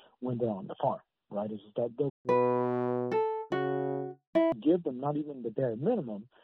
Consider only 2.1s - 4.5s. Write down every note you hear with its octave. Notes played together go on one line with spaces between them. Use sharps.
B2 B4
A4
C#3 F#4
E4